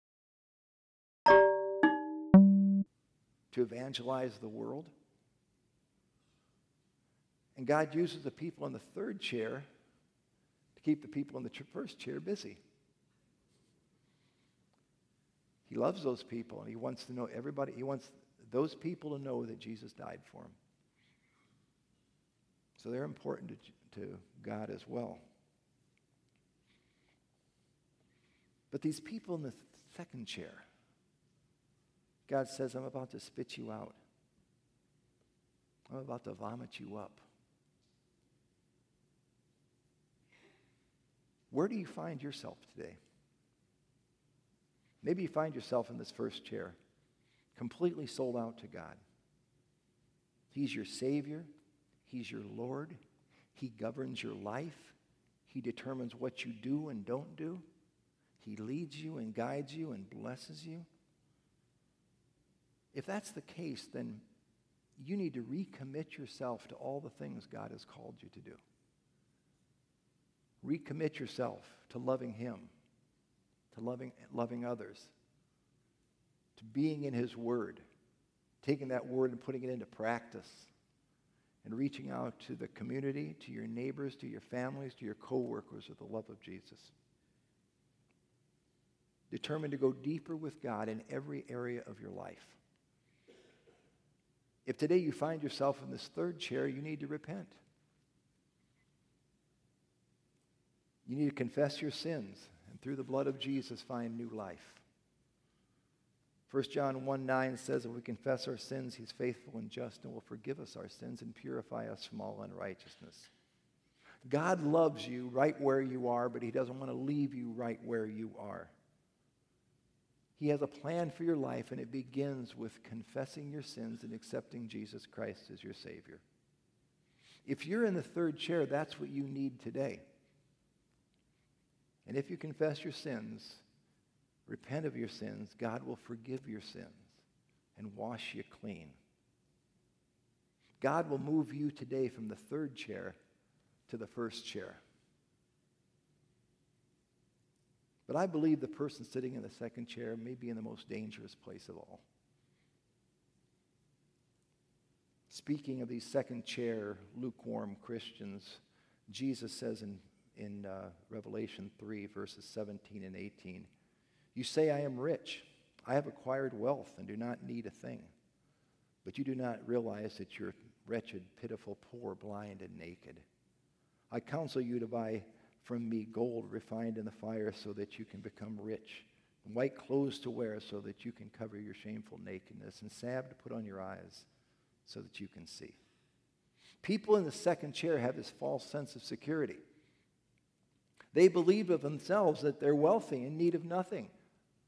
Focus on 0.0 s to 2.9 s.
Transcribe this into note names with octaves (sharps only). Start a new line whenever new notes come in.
G4 D5 A#5
D#4
G3